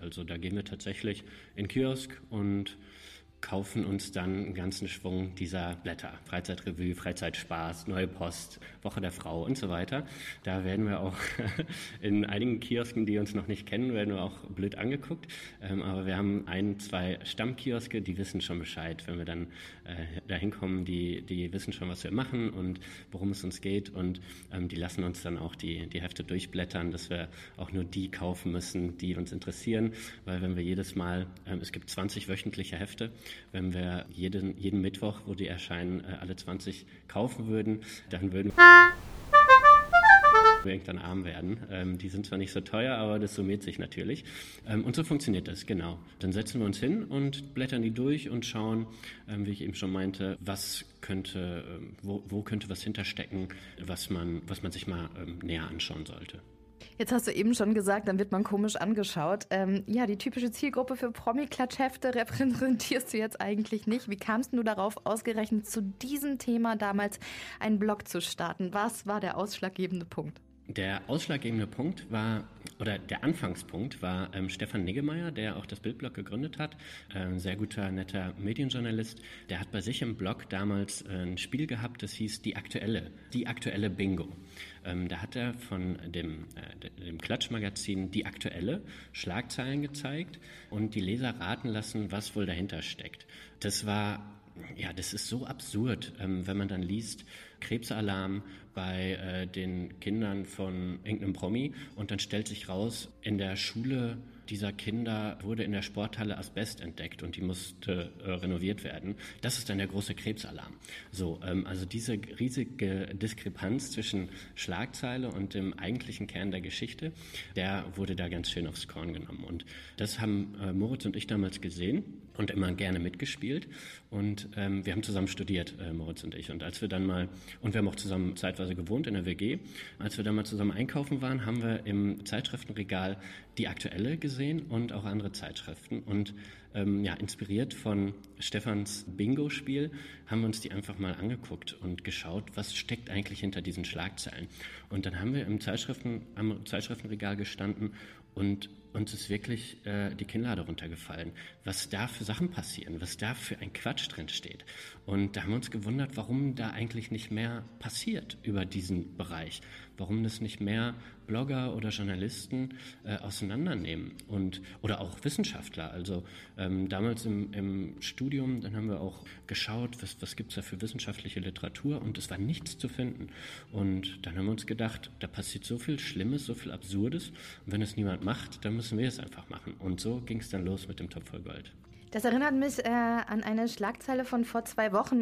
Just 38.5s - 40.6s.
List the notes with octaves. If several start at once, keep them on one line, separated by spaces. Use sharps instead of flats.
F4
D5
C5
D5
F5
A5
G5
D5
A4
A4